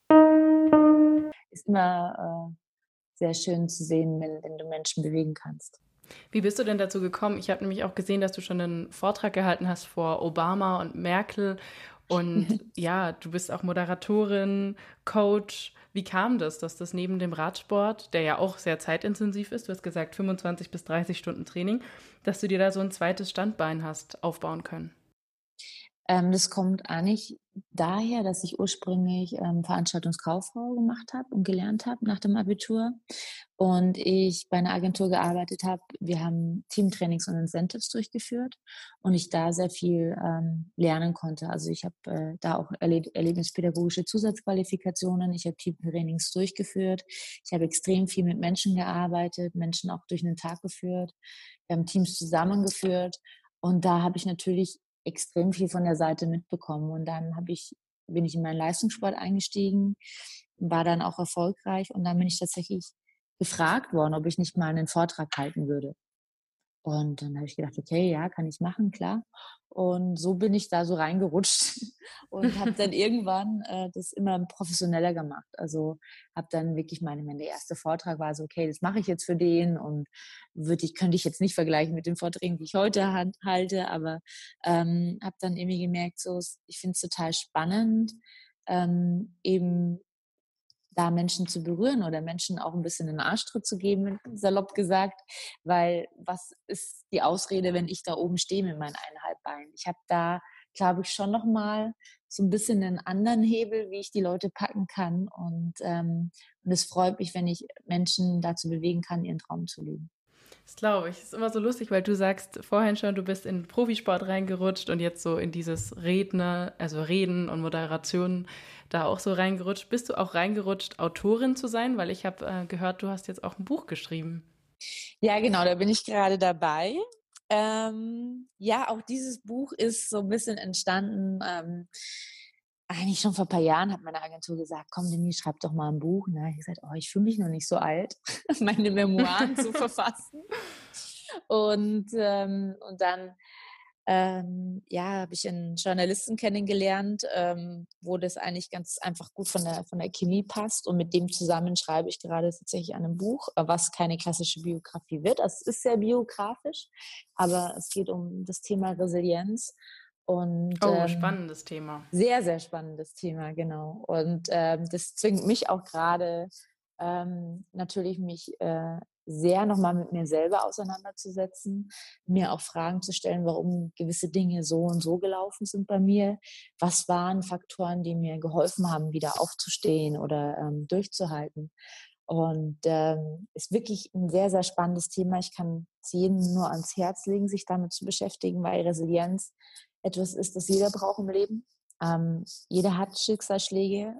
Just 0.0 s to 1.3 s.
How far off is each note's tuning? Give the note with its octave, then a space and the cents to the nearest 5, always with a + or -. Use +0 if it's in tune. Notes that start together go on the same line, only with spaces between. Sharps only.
D#4 +10
D#4 -35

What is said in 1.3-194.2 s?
ist immer äh, sehr schön zu sehen, wenn, wenn du Menschen bewegen kannst. Wie bist du denn dazu gekommen? Ich habe nämlich auch gesehen, dass du schon einen Vortrag gehalten hast vor Obama und Merkel. Und ja, du bist auch Moderatorin, Coach. Wie kam das, dass das neben dem Radsport, der ja auch sehr zeitintensiv ist, du hast gesagt 25 bis 30 Stunden Training, dass du dir da so ein zweites Standbein hast aufbauen können? Ähm, das kommt eigentlich daher, dass ich ursprünglich ähm, Veranstaltungskauffrau gemacht habe und gelernt habe nach dem Abitur. Und ich bei einer Agentur gearbeitet habe. Wir haben Teamtrainings und Incentives durchgeführt und ich da sehr viel ähm, lernen konnte. Also ich habe äh, da auch erleb erlebnispädagogische Zusatzqualifikationen, ich habe Teamtrainings durchgeführt, ich habe extrem viel mit Menschen gearbeitet, Menschen auch durch einen Tag geführt, wir haben Teams zusammengeführt. Und da habe ich natürlich extrem viel von der Seite mitbekommen. Und dann habe ich, bin ich in meinen Leistungssport eingestiegen, war dann auch erfolgreich und dann bin ich tatsächlich gefragt worden, ob ich nicht mal einen Vortrag halten würde. Und dann habe ich gedacht, okay, ja, kann ich machen, klar. Und so bin ich da so reingerutscht und habe dann irgendwann äh, das immer professioneller gemacht. Also habe dann wirklich meine, mein erste Vortrag war so, okay, das mache ich jetzt für den und würde ich könnte ich jetzt nicht vergleichen mit den Vorträgen, die ich heute halte, aber ähm, habe dann irgendwie gemerkt, so ich finde es total spannend, ähm, eben da Menschen zu berühren oder Menschen auch ein bisschen einen Arschtritt zu geben, salopp gesagt, weil was ist die Ausrede, wenn ich da oben stehe mit meinen eineinhalb Beinen? Ich habe da glaube ich, schon nochmal so ein bisschen einen anderen Hebel, wie ich die Leute packen kann. Und, ähm, und es freut mich, wenn ich Menschen dazu bewegen kann, ihren Traum zu leben. Das glaube ich. Das ist immer so lustig, weil du sagst vorhin schon, du bist in Profisport reingerutscht und jetzt so in dieses Redner, also Reden und Moderation da auch so reingerutscht. Bist du auch reingerutscht, Autorin zu sein? Weil ich habe äh, gehört, du hast jetzt auch ein Buch geschrieben. Ja, genau, da bin ich gerade dabei. Ähm, ja, auch dieses Buch ist so ein bisschen entstanden. Ähm, eigentlich schon vor ein paar Jahren hat meine Agentur gesagt, komm Denise, schreib doch mal ein Buch. Da habe ich gesagt, oh, ich fühle mich noch nicht so alt, meine Memoiren zu verfassen. Und, ähm, und dann ähm, ja, habe ich einen Journalisten kennengelernt, ähm, wo das eigentlich ganz einfach gut von der, von der Chemie passt. Und mit dem zusammen schreibe ich gerade tatsächlich an einem Buch, was keine klassische Biografie wird. Also es ist sehr biografisch, aber es geht um das Thema Resilienz. Und, oh, ähm, spannendes Thema. Sehr, sehr spannendes Thema, genau. Und ähm, das zwingt mich auch gerade ähm, natürlich mich äh, sehr nochmal mit mir selber auseinanderzusetzen, mir auch Fragen zu stellen, warum gewisse Dinge so und so gelaufen sind bei mir. Was waren Faktoren, die mir geholfen haben, wieder aufzustehen oder ähm, durchzuhalten? Und ähm, ist wirklich ein sehr, sehr spannendes Thema. Ich kann es jedem nur ans Herz legen, sich damit zu beschäftigen, weil Resilienz etwas ist, das jeder braucht im Leben. Ähm, jeder hat Schicksalsschläge.